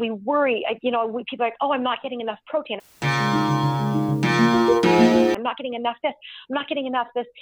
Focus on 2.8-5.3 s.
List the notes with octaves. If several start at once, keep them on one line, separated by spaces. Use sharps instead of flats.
A#2 C#3
G#3
D#4
C#3
C#3
G#3
D#4
C#3
A#2 F3
A#3
F4
A#4
G#2 F3
A#3
F4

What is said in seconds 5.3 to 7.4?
I'm not getting enough this. I'm not getting enough this.